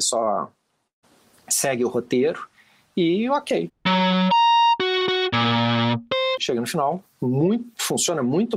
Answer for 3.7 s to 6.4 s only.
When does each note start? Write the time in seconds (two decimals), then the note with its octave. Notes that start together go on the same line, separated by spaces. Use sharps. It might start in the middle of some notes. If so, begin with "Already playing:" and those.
3.86 F#3
4.31 A#5
4.80 F#4
5.08 F#4
5.33 A#2
6.12 C5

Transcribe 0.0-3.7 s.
só segue o roteiro e, ok,